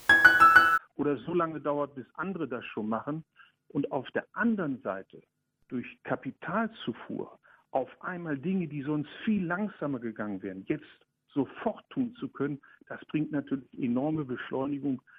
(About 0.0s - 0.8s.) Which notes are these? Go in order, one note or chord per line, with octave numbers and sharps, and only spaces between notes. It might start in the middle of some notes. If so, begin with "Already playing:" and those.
G#6
F#6
E6
F#6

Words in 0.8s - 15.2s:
oder so lange dauert, bis andere das schon machen. Und auf der anderen Seite durch Kapitalzufuhr auf einmal Dinge, die sonst viel langsamer gegangen wären, jetzt sofort tun zu können, das bringt natürlich enorme Beschleunigung.